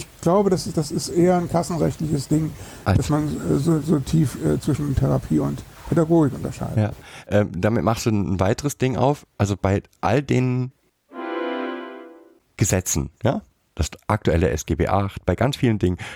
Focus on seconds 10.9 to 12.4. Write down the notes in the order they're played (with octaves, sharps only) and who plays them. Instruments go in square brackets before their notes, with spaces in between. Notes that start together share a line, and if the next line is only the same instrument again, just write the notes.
[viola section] C4 D4 E4 F4 G4 B4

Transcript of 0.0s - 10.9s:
Ich glaube, das ist, das ist eher ein kassenrechtliches Ding, Alter. dass man äh, so, so tief äh, zwischen Therapie und Pädagogik unterscheidet. Ja, ähm, damit machst du ein weiteres Ding auf. Also bei all den